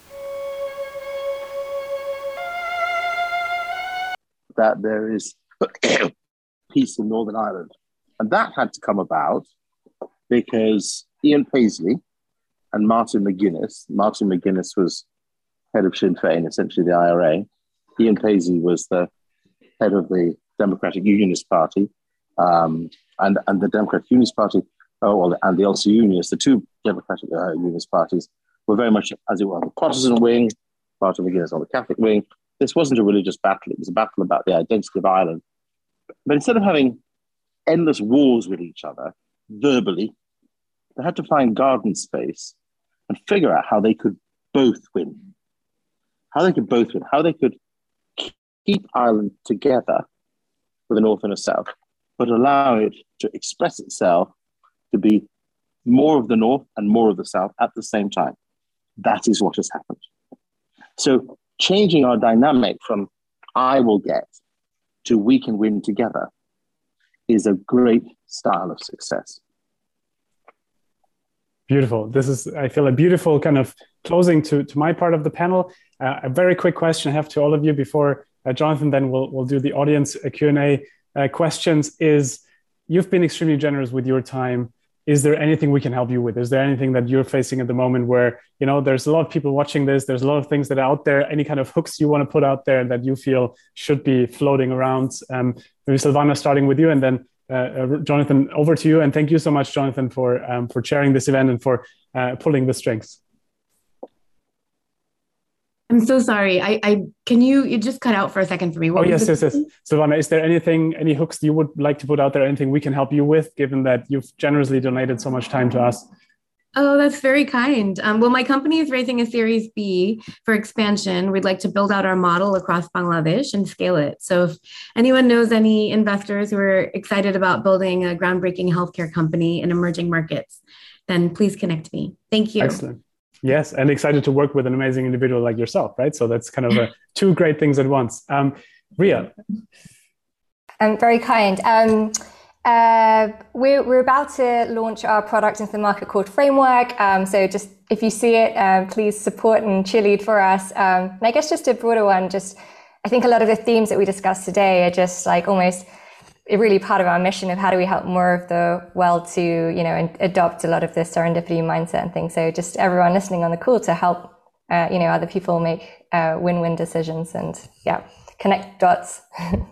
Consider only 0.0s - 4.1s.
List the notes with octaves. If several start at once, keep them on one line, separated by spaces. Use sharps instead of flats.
C#5
C#5
C#5
F5
F#5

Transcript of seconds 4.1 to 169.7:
that there is peace in Northern Ireland. And that had to come about because Ian Paisley and Martin McGuinness, Martin McGuinness was head of Sinn Féin, essentially the IRA, Ian Paisley was the head of the Democratic Unionist Party, um, and and the Democratic Unionist Party, oh, well, and the Ulster Unionists, the two Democratic uh, Unionist parties, were very much, as it were, the Protestant wing, Martin McGuinness on the Catholic wing. This wasn't a religious battle; it was a battle about the identity of Ireland. But instead of having endless wars with each other verbally, they had to find garden space and figure out how they could both win. How they could both win. How they could keep Ireland together with a north and a south, but allow it to express itself to be more of the North and more of the South at the same time. That is what has happened. So, changing our dynamic from I will get to we can win together is a great style of success. Beautiful. This is, I feel, a beautiful kind of closing to, to my part of the panel. Uh, a very quick question I have to all of you before uh, Jonathan then will we'll do the audience uh, Q&A uh, questions is you've been extremely generous with your time is there anything we can help you with is there anything that you're facing at the moment where you know there's a lot of people watching this there's a lot of things that are out there any kind of hooks you want to put out there that you feel should be floating around um, maybe sylvana starting with you and then uh, uh, jonathan over to you and thank you so much jonathan for um, for chairing this event and for uh, pulling the strings I'm so sorry. I, I can you you just cut out for a second for me. What oh yes, yes, yes. Sylvana, is there anything, any hooks you would like to put out there? Anything we can help you with, given that you've generously donated so much time to us? Oh, that's very kind. Um, well, my company is raising a Series B for expansion. We'd like to build out our model across Bangladesh and scale it. So, if anyone knows any investors who are excited about building a groundbreaking healthcare company in emerging markets, then please connect me. Thank you. Excellent. Yes, and excited to work with an amazing individual like yourself, right? So that's kind of a, two great things at once. Um, Ria. Um, very kind. Um, uh, we're, we're about to launch our product into the market called Framework. Um, so just if you see it, um, please support and cheerlead for us. Um, and I guess just a broader one, just I think a lot of the themes that we discussed today are just like almost really part of our mission of how do we help more of the world to, you know, adopt a lot of this serendipity mindset and things. So just everyone listening on the call to help, uh, you know, other people make uh, win-win decisions and yeah, connect dots.